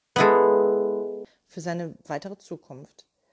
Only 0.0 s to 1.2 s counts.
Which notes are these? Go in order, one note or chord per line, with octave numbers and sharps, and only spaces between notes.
G#3 B3 E4 A4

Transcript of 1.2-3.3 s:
für seine weitere Zukunft.